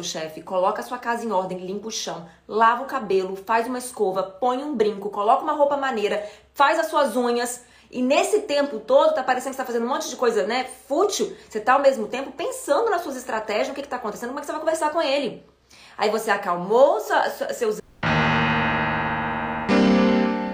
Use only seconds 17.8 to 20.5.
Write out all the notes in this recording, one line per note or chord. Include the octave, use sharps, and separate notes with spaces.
A1 D#2
G3 A#3 C4 D4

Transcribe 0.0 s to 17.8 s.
chefe, coloca a sua casa em ordem, limpa o chão, lava o cabelo, faz uma escova, põe um brinco, coloca uma roupa maneira, faz as suas unhas e nesse tempo todo, tá parecendo que você tá fazendo um monte de coisa, né, fútil. Você tá ao mesmo tempo pensando nas suas estratégias, no que que tá acontecendo, como é que você vai conversar com ele. Aí você acalmou sua, sua, seus